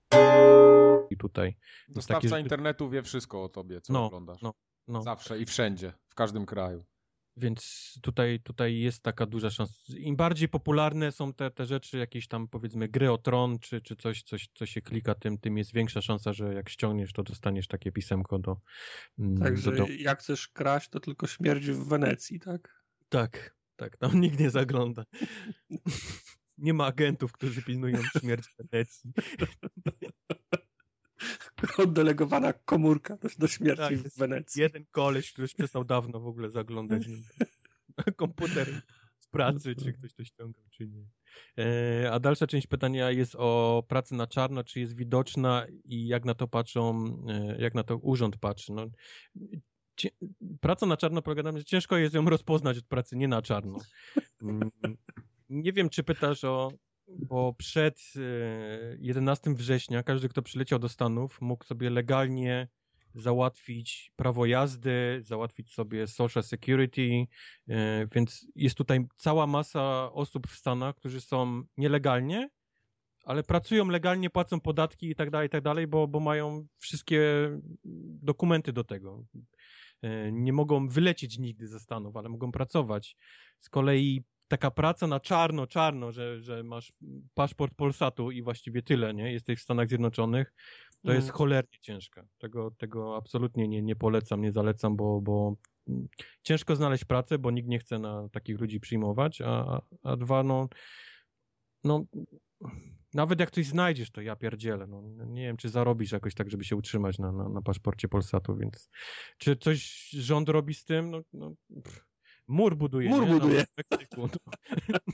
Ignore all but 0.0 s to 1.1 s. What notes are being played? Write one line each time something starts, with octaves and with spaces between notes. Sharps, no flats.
C3 D4 G#4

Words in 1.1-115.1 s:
i tutaj. Dostawca takie, internetu wie wszystko o tobie, co no, oglądasz. No, no. Zawsze i wszędzie, w każdym kraju. Więc tutaj, tutaj jest taka duża szansa. Im bardziej popularne są te, te rzeczy, jakieś tam powiedzmy gry o tron, czy, czy coś, coś, co się klika, tym, tym jest większa szansa, że jak ściągniesz, to dostaniesz takie pisemko do... Mm, Także do, do... jak chcesz kraść, to tylko śmierć w Wenecji, tak? Tak, tak, tam nikt nie zagląda. nie ma agentów, którzy pilnują śmierci w Wenecji. oddelegowana komórka do, do śmierci tak, w Wenecji. Jeden koleś, który już przestał dawno w ogóle zaglądać na komputer z pracy, czy ktoś to ściągał, czy nie. E, a dalsza część pytania jest o pracę na czarno, czy jest widoczna i jak na to patrzą, e, jak na to urząd patrzy. No, praca na czarno polega na tym, że ciężko jest ją rozpoznać od pracy nie na czarno. Mm, nie wiem, czy pytasz o bo przed 11 e, września każdy, kto przyleciał do Stanów, mógł sobie legalnie załatwić prawo jazdy, załatwić sobie social security, e, więc jest tutaj cała masa osób w Stanach, którzy są nielegalnie, ale pracują legalnie, płacą podatki i tak dalej, i tak dalej, bo, bo mają wszystkie dokumenty do tego. E, nie mogą wylecieć nigdy ze Stanów, ale mogą pracować. Z kolei taka praca na czarno, czarno, że, że masz paszport Polsatu i właściwie tyle, nie? Jesteś w Stanach Zjednoczonych, to mm. jest cholernie ciężka. Tego, tego absolutnie nie, nie polecam, nie zalecam, bo, bo ciężko znaleźć pracę, bo nikt nie chce na takich ludzi przyjmować, a, a dwa, no, no, nawet jak coś znajdziesz, to ja pierdzielę. No, nie wiem, czy zarobisz jakoś tak, żeby się utrzymać na, na, na paszporcie Polsatu, więc czy coś rząd robi z tym? No, no pff Mur buduje. Mur nie? buduje. No,